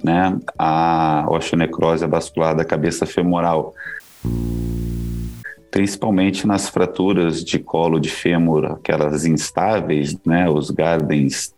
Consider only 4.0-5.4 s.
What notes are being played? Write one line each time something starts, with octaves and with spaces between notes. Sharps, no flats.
A#1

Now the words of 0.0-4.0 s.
né, a osteonecrose vascular da cabeça femoral,